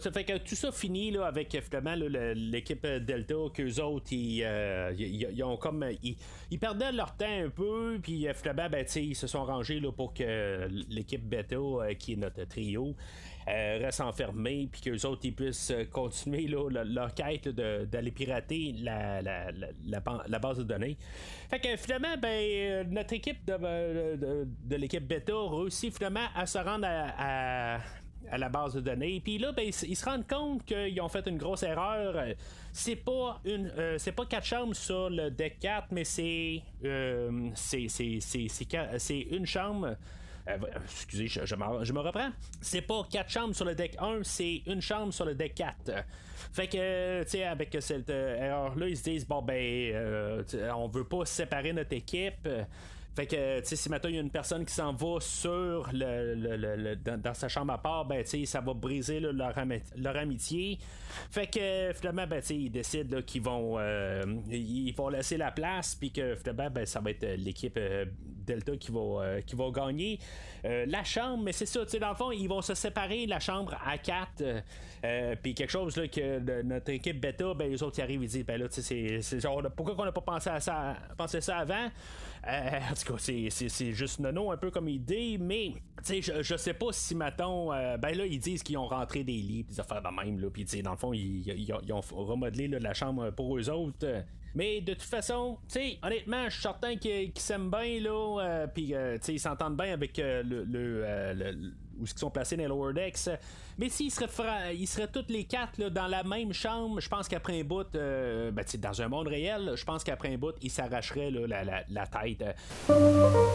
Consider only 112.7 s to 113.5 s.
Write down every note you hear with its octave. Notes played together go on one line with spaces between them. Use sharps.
G2 D4 D5
G2 D5
C5
A#4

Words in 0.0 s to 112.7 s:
Ça fait que tout ça finit là, avec finalement l'équipe Delta, qu'eux autres, ils, euh, ils, ont comme. Ils, perdaient leur temps un peu, puis finalement, ben, ils se sont rangés là, pour que l'équipe Beta, euh, qui est notre trio, euh, reste enfermée, puis qu'eux autres, ils puissent continuer là, leur, quête d'aller pirater la, la, la, base de données. Fait que finalement, ben, notre équipe de, de, l'équipe Beta réussit finalement à se rendre à la base de données. Puis là, ben, ils se rendent compte qu'ils ont fait une grosse erreur. C'est pas une, c'est pas quatre chambres sur le deck 4, mais c'est, c'est, c'est une chambre. Euh, excusez, je, me, reprends. C'est pas quatre chambres sur le deck 1, c'est une chambre sur le deck 4. Fait que, tu sais, avec cette euh, erreur-là, ils se disent, bon, ben, euh, on veut pas séparer notre équipe. Fait que, tu sais, si maintenant il y a une personne qui s'en va sur le, dans, sa chambre à part, ben, tu sais, ça va briser leur, amitié. Fait que, finalement, ben, tu sais, ils décident qu'ils vont, euh, ils vont laisser la place, puis que, finalement, ben, ça va être l'équipe euh, Delta qui va, euh, qui va gagner la chambre. Mais c'est ça, tu sais, dans le fond, ils vont se séparer la chambre à 4. puis quelque chose là, que notre équipe Beta, ben, les autres qui arrivent, ils disent, ben là, tu sais, c'est, pourquoi qu'on n'a pas pensé à ça, pensé ça avant? Tout cas, c'est juste nono un peu comme idée, mais je, je sais pas si, mettons, euh, ben là, ils disent qu'ils ont rentré des lits, des affaires de même, là, puis dans le fond, ils, ont remodelé la chambre pour eux autres. Mais de toute façon, tu sais, honnêtement, je suis certain qu'ils s'aiment bien, là, euh, puis, euh, ils s'entendent bien avec le, le où ils sont placés dans les lower decks. Mais s'ils seraient, ils seraient tous les quatre dans la même chambre, je pense qu'après un bout, euh, ben, dans un monde réel, je pense qu'après un bout, ils s'arracheraient la, la, tête.